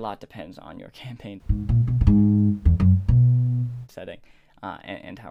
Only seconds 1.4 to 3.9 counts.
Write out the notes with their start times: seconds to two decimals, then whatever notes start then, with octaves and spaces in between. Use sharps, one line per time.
1.49 G#2
1.69 A#2
1.87 B2
2.01 A#2
2.07 G#2
2.65 E2
2.80 F#2
3.08 B2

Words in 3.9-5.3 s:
setting uh, and, and, how